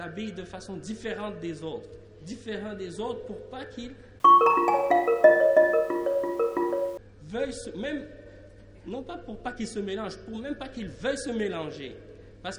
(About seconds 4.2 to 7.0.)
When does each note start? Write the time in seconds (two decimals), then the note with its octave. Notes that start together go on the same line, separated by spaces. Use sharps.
4.24 F4 C#6
4.41 A#4
4.46 A#5
4.57 F4
4.68 G#5
4.74 C#5
4.91 F4 F5
5.08 A#4
5.24 F4 D#5
5.40 C#5
5.57 F4 D#5
5.73 A#4
5.90 F4
6.06 C#5
6.24 F4
6.39 A#4
6.57 F4
6.73 C#5